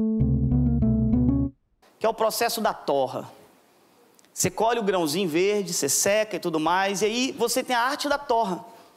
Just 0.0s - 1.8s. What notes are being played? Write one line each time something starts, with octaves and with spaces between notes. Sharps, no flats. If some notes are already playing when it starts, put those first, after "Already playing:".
Already playing: A3
C#2 C3
C#2 C#3 B3
A#3
C2 B2 A3
C#2 B2 B3
C#4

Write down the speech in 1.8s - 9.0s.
que é o processo da torra. Você colhe o grãozinho verde, você seca e tudo mais, e aí você tem a arte da torra.